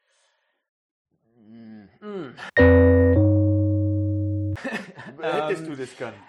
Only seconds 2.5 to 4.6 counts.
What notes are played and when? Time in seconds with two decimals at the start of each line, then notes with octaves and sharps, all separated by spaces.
2.57 F2 C4 B4 D5 A#6
3.16 G2 D#4 C#5